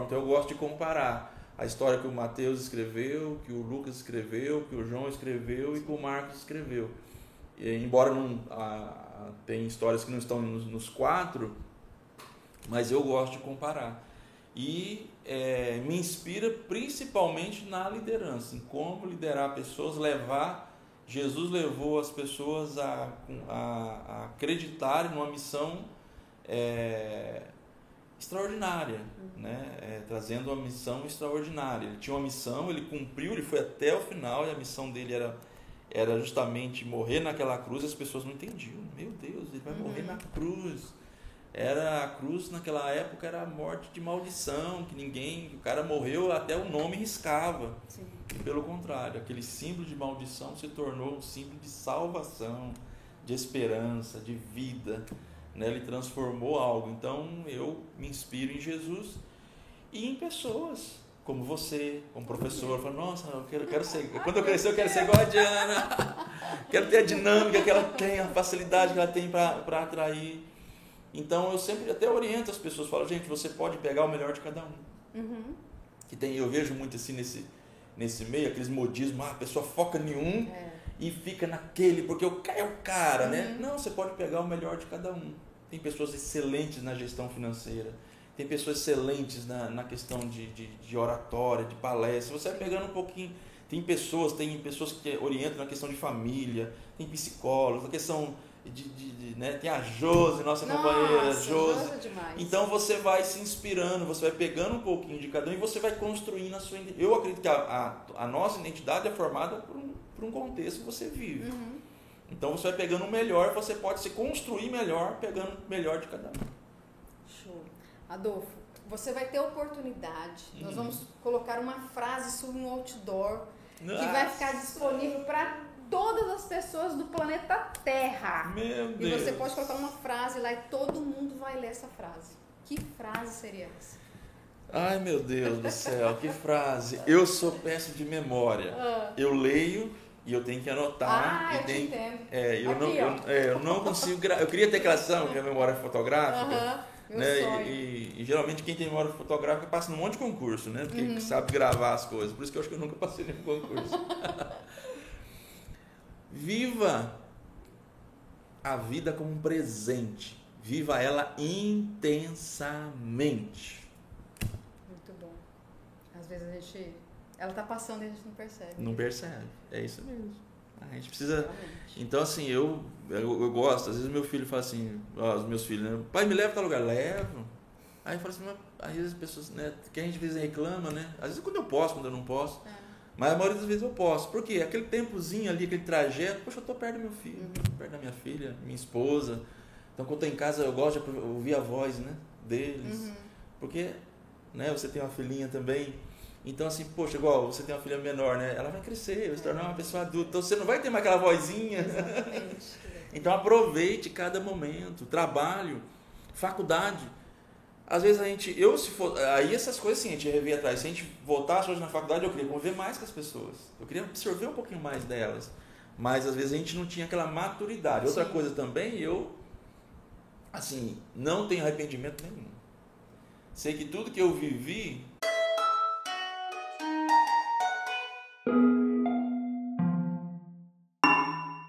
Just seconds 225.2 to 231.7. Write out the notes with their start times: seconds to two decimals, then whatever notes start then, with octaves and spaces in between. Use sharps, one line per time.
225.23 E5
225.58 E6
226.06 F#4
226.52 D#5
226.80 D#4
227.09 A#5
227.27 A#5
227.60 F#5
227.87 B4
228.47 B3 E4 G#4 A#4
229.06 F5
229.79 F3
231.04 B5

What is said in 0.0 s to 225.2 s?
Então eu gosto de comparar a história que o Mateus escreveu, que o Lucas escreveu, que o João escreveu e que o Marcos escreveu. E, embora não a, tem histórias que não estão nos, nos, quatro, mas eu gosto de comparar. e é, me inspira principalmente na liderança, em como liderar pessoas, levar. Jesus levou as pessoas a, a, a acreditarem numa missão é, extraordinária, uhum. né? É, trazendo uma missão extraordinária. Ele tinha uma missão, ele cumpriu, ele foi até o final e a missão dele era era justamente morrer naquela cruz. As pessoas não entendiam. Meu Deus, ele vai uhum. morrer na cruz era a cruz naquela época era a morte de maldição, que ninguém, o cara morreu até o nome riscava. Sim. E pelo contrário, aquele símbolo de maldição se tornou um símbolo de salvação, de esperança, de vida. Né? Ele transformou algo. Então eu me inspiro em Jesus e em pessoas como você, como professor, falo, nossa, eu quero, quero ser, quando eu crescer eu quero ser igual a Diana, quero ter a dinâmica que ela tem, a facilidade que ela tem para atrair. Então eu sempre até oriento as pessoas, falo, gente, você pode pegar o melhor de cada um. Uhum. Que tem, eu vejo muito assim nesse, nesse meio, aqueles modismos, ah, a pessoa foca em um é. E fica naquele, porque o cara é o cara, né? uhum. né? Não, você pode pegar o melhor de cada um. Tem pessoas excelentes na gestão financeira, tem pessoas excelentes na, na questão de, de, de oratória, de palestra. Você vai pegando um pouquinho. Tem pessoas, tem pessoas que orientam na questão de família, tem psicólogos, na questão de, de, de, né? Tem a Josi, nossa, nossa companheira, Josi. Então você vai se inspirando, você vai pegando um pouquinho de cada um e você vai construindo a sua Eu acredito que a, a, a nossa identidade é formada por um, por um contexto que você vive. Uhum. Então você vai pegando o melhor, você pode se construir melhor, pegando o melhor de cada um. Show. Adolfo, você vai ter oportunidade. Uhum. Nós vamos colocar uma frase sobre um outdoor nossa. que vai ficar disponível para todas as pessoas do planeta Terra. Meu Deus. E você pode colocar uma frase lá e todo mundo vai ler essa frase. Que frase seria essa? Ai meu Deus do céu, que frase. Eu sou péssimo de memória. Ah. Eu leio e eu tenho que anotar. Ah, eu tenho, te entendo. É, eu, Aqui, não, eu, é, eu, não consigo. Gra... Eu queria ter criação, que é a memória fotográfica. Uh -huh. Né? E, e, e, geralmente quem tem memória fotográfica passa num monte de concurso, né? Porque uhum. sabe gravar as coisas. Por isso que eu acho que eu nunca passei nenhum concurso. Viva a vida como um presente. Viva ela intensamente. Muito bom. Às vezes a gente. Ela tá passando e a gente não percebe. Não percebe. É isso mesmo. A gente precisa. Realmente. Então, assim, eu, eu, eu, gosto. Às vezes meu filho fala assim, ó, os meus filhos, né? Pai, me leva para lugar. Levo. Aí eu falo assim, mas, às vezes as pessoas, né? Que a gente às vezes reclama, né? Às vezes quando eu posso, quando eu não posso. É. Mas a maioria das vezes eu posso. Por quê? Aquele tempozinho ali, aquele trajeto, poxa, eu estou perto do meu filho, uhum. perto da minha filha, minha esposa. Então quando eu estou em casa eu gosto de ouvir a voz né, deles. Uhum. Porque né, você tem uma filhinha também. Então assim, poxa, igual você tem uma filha menor, né? Ela vai crescer, vai se tornar uma pessoa adulta. Então você não vai ter mais aquela vozinha. Exatamente. então aproveite cada momento, trabalho, faculdade às vezes a gente, eu se for, aí essas coisas assim, a gente revia atrás. Se a gente voltasse hoje na faculdade, eu queria conviver mais com as pessoas. Eu queria absorver um pouquinho mais delas. Mas às vezes a gente não tinha aquela maturidade. Outra Sim. coisa também, eu, assim, não tenho arrependimento nenhum. Sei que tudo que eu vivi